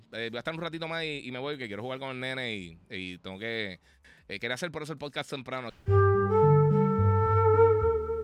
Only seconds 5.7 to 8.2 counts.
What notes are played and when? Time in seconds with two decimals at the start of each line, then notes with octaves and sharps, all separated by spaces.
5.88 G2 G4
6.14 G2
6.29 A4
6.43 D3
6.70 G3 A4
6.98 G2
7.26 G2
7.54 D4
7.81 D#2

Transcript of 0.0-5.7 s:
Eh, voy a estar un ratito más y, me voy, que quiero jugar con el nene y, y tengo que. Eh, quería hacer por eso el podcast temprano.